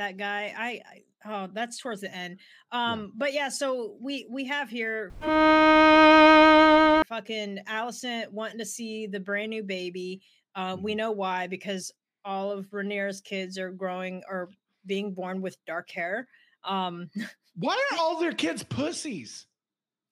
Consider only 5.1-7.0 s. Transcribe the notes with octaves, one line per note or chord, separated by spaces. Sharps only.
D#4